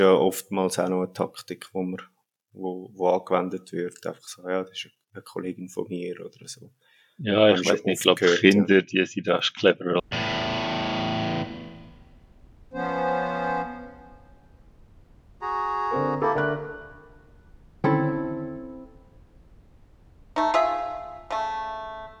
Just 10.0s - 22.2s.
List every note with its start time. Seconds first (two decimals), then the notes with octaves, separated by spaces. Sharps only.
10.12 E2 A2
12.74 F3 B3 C#4 C5
15.41 F#4 G#4 A#5
15.91 D3 C4 A#4
16.22 A#3 E4 G4 A4
16.35 D3 A3 A#4 F#6
17.84 D3 D#3 C4 C#4 E4 A4
20.36 A3 D#4
20.54 F4 G#4 E5
21.31 C#3 A3